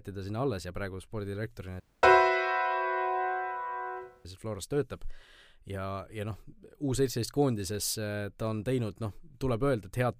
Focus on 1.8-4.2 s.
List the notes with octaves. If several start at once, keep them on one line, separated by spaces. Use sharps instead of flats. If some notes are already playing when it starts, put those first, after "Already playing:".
F#4 B4 C5 E5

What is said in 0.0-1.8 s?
jäeti ta sinna alles ja praegu spordidirektorina